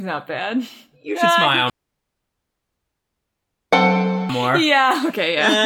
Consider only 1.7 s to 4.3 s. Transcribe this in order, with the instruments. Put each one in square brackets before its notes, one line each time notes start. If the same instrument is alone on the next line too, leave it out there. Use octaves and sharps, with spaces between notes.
[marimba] F#3 [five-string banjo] C4 A4 F#5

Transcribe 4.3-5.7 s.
more. Yeah, okay, yeah.